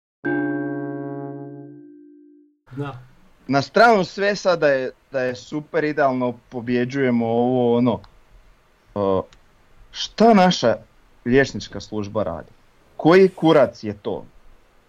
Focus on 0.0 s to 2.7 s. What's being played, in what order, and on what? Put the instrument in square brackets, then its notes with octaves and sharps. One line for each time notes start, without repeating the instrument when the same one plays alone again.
[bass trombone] C#3 [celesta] D4 F4 G6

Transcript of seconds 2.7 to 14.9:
da. Na stranu sve sada je, da je super idealno pobjeđujemo ovo ono. Uh, šta naša liječnička služba radi? Koji kurac je to?